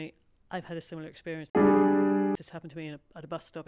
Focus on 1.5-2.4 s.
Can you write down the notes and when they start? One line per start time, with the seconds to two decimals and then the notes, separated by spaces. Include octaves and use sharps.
1.55 G3 D4 G#4